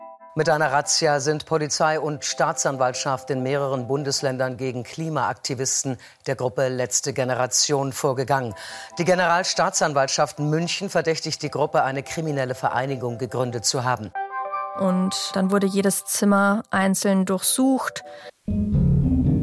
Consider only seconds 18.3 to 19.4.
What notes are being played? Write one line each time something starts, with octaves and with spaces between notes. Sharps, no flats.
F#2 G#3
E1 C#3 F3
D#1 B1 B3 C4
G2 C3 D#3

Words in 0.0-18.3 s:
Mit einer Razzia sind Polizei und Staatsanwaltschaft in mehreren Bundesländern gegen Klimaaktivisten der Gruppe Letzte Generation vorgegangen. Die Generalstaatsanwaltschaft München verdächtigt die Gruppe, eine kriminelle Vereinigung gegründet zu haben. Und dann wurde jedes Zimmer einzeln durchsucht,